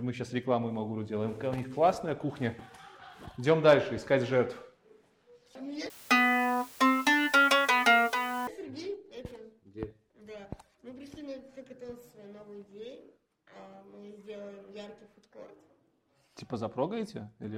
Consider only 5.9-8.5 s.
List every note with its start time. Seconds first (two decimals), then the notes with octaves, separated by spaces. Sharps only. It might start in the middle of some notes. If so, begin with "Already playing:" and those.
6.11 B3
6.81 C4
7.07 D4
7.34 C#4
7.51 C#4
7.69 B3
7.86 A#3
8.13 B3